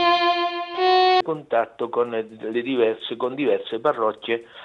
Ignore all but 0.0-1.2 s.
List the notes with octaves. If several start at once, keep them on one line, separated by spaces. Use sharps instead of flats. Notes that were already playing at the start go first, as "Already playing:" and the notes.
Already playing: F4
F#4